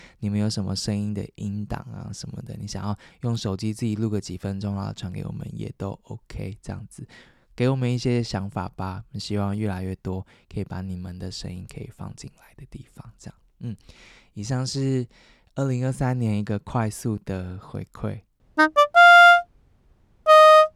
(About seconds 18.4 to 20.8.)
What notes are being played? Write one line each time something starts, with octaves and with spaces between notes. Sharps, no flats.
D#4
D5
F5
D#5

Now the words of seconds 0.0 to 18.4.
你们有什么声音的音档啊什么的，你想要用手机自己录个几分钟，然后传给我们也都 OK。这样子，给我们一些想法吧。希望越来越多可以把你们的声音可以放进来的地方，这样。嗯，以上是。二零二三年一个快速的回馈，